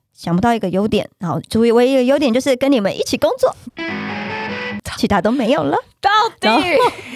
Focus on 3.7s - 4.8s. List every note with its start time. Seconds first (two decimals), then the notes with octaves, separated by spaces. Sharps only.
3.79 E4
3.88 G#2 F#4
4.09 F#3 G#4
4.29 G#2 A4
4.48 F#3 B4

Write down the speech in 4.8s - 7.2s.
其他都没有了。到底，